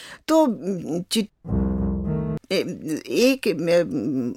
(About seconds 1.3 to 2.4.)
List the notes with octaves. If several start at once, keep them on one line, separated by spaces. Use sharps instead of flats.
C2 F2
D#3 A3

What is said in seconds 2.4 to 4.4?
एक